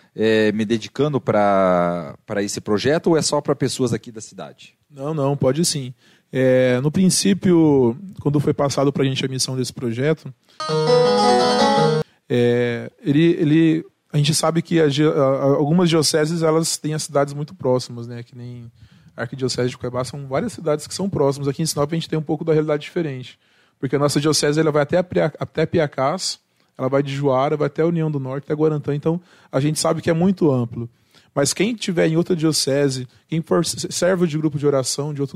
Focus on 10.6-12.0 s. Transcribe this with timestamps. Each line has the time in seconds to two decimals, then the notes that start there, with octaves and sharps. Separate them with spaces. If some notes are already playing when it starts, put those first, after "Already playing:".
Already playing: D#4
10.69 D#3
10.87 B3
11.05 G#3
11.18 G#4
11.23 B3
11.28 F#4
11.39 G#3 E4
11.49 D#4
11.59 A3 C#4
11.77 D#3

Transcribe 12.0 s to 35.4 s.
é, ele, ele a gente sabe que a, a, algumas dioceses elas têm as cidades muito próximas, né? Que nem Arquidiocese de Cuiabá são várias cidades que são próximas. Aqui em Sinop a gente tem um pouco da realidade diferente. Porque a nossa diocese ela vai até, até Piacás, ela vai de Juara, vai até a União do Norte, até Guarantã. Então a gente sabe que é muito amplo. Mas quem tiver em outra diocese, quem for servo de grupo de oração, de outro